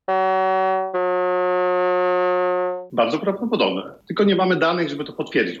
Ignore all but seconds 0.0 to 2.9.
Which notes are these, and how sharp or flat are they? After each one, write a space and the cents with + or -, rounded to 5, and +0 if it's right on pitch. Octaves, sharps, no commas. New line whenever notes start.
F#3 +35
F#3 -40